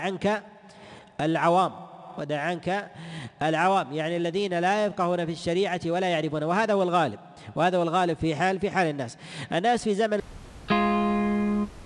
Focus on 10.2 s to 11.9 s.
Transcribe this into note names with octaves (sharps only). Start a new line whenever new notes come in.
G#3 F4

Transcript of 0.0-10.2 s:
عنك العوام. ودع عنك العوام يعني الذين لا يفقهون في الشريعة ولا يعرفون. وهذا هو الغالب وهذا هو الغالب في حال في حال الناس. الناس في زمن